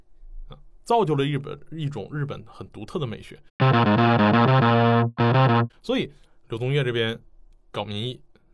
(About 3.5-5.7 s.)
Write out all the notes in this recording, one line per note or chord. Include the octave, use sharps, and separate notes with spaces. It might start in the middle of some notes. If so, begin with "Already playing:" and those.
C3
A#2
G#2
A#2
G#2
A#2
C3
A#2
A#2
C3
A#2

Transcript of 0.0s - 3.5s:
啊，造就了日本一种日本很独特的美学。